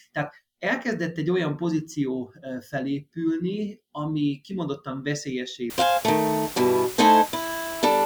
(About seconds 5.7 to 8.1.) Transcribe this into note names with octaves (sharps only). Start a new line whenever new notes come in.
C5 F5 F#5 G#5
D#3 A3
G2 B2 E3
A3 D#4 E4 A4 C5 G#5
E4
G3 D4 A4